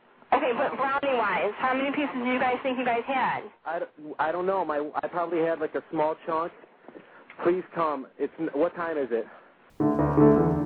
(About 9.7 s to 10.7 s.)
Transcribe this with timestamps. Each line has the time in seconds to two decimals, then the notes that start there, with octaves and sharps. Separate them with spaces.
9.80 D3 A3
9.99 D2
10.17 D3 A3
10.36 E2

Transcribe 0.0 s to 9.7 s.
Okay, but brownie-wise, how many pieces do you guys think you guys had? I, don't- I don't know. My I probably had like a small chunk. Please come. It's what time is it?